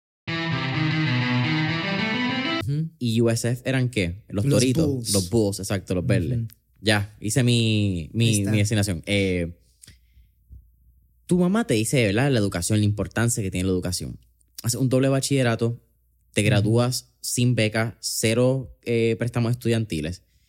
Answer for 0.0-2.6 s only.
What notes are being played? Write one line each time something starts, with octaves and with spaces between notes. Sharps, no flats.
E3
C3
D#3
D#3
B2
B2
D#3
E3
G3
A3
B3
C4
E4